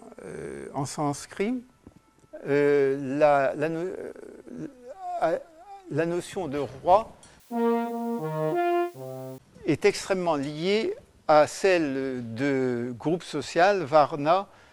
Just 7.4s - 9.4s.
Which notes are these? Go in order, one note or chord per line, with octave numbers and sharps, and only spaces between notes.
A#3
A#3
D#3
F4
C3